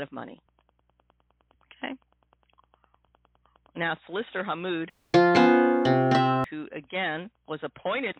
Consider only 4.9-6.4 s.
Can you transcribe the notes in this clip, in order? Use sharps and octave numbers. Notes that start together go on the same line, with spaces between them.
F3 F4
B3 C#4 C5
C3
C4 E5